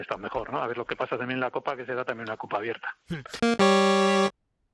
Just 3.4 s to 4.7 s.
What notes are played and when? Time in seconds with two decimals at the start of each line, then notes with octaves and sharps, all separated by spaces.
3.43 A#3
3.59 G3 G4 C#5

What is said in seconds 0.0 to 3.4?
estado mejor, ¿no? A ver lo que pasa también en la Copa, que será también una Copa abierta.